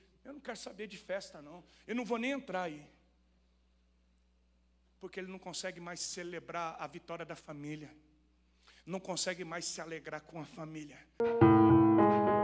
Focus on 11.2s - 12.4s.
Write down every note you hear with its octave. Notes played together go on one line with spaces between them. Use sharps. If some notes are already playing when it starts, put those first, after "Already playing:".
Already playing: A#3
A2
A2
G#3
G#3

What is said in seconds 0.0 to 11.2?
Eu não quero saber de festa, não. Eu não vou nem entrar aí. Porque ele não consegue mais celebrar a vitória da família. Não consegue mais se alegrar com a família.